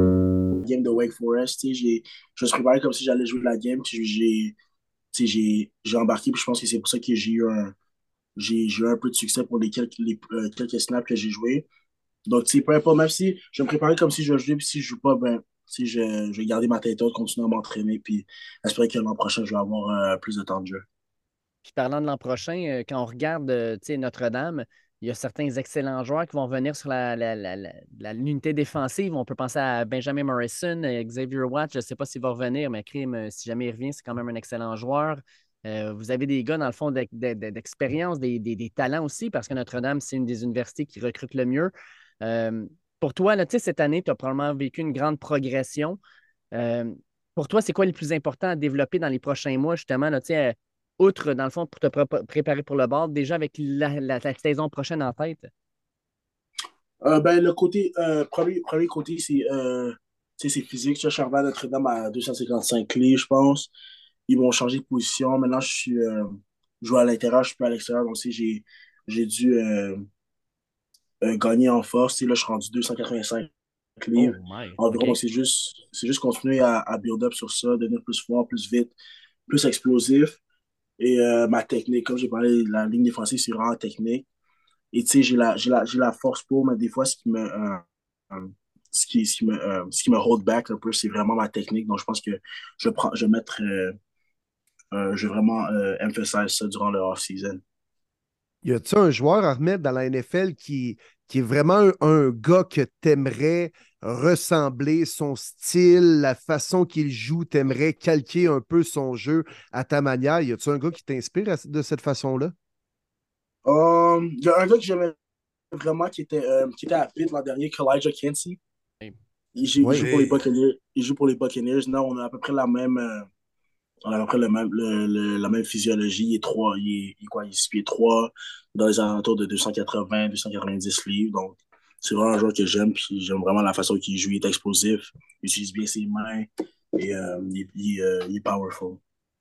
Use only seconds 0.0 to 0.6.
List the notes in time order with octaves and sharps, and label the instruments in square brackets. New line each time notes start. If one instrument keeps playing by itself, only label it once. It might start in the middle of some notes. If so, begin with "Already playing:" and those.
Already playing: [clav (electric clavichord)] F#2